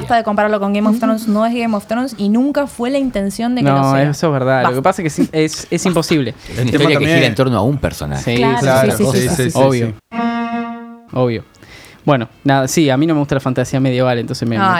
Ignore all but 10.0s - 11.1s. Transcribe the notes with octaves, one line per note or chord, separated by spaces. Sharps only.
A#3